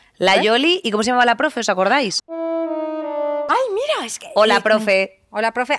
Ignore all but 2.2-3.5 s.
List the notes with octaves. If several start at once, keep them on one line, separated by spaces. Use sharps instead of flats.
E4
D#4
D4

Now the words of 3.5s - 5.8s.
Ay, mira, es que... Hola, profe. Hola, profe.